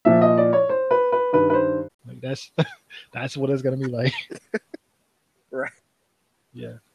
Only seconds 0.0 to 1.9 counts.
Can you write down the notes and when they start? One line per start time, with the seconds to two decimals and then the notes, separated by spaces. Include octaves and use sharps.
0.05 A#2 F3 E5
0.22 D#5
0.38 D5
0.53 C#5
0.69 C5
0.91 B4
1.12 B4
1.33 G2 D#3 B4
1.50 B4
1.54 C5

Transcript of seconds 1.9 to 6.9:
Like that's that's what it's gonna be like. Right. Yeah,